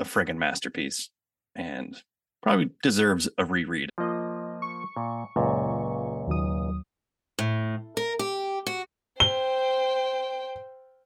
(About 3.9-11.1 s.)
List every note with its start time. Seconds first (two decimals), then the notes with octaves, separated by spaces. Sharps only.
3.98 F3 A#3 F4 D#5
4.62 C#6
4.97 A#2
5.36 C#2 F#2 A#2
6.27 D#2 F#3 D#6
7.39 A2
7.97 A#4
8.19 G4
8.67 F#4
9.20 C5 G5 G7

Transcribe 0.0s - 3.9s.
friggin' masterpiece and probably deserves a reread